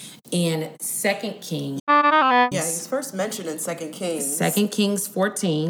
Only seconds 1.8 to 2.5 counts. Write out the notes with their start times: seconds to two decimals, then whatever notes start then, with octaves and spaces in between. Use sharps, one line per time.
1.88 D4
2.03 D4
2.11 D#4
2.22 C4
2.31 B3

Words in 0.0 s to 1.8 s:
in Second Kings.